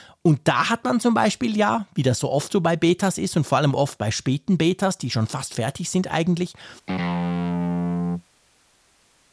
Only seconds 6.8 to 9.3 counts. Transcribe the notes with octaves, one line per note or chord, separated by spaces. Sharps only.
F#2
F2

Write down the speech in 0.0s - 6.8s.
Und da hat man zum Beispiel ja, wie das so oft so bei Betas ist und vor allem oft bei späten Betas, die schon fast fertig sind eigentlich,